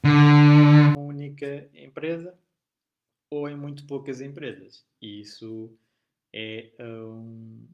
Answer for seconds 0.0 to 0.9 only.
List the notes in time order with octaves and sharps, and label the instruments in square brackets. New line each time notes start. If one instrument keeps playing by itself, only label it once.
[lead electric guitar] D3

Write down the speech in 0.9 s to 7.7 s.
única empresa ou em muito poucas empresas. E isso é um,